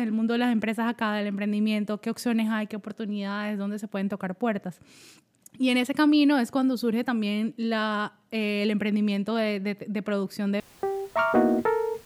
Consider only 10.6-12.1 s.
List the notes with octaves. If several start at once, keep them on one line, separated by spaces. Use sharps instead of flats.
G4
E5 A#5 C#6 D6 F6
A#3 B3 D#4 E4 F#4
A4 A#4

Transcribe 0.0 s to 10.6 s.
El mundo de las empresas acá, del emprendimiento, qué opciones hay, qué oportunidades, dónde se pueden tocar puertas. Y en ese camino es cuando surge también eh, el emprendimiento de, de, producción de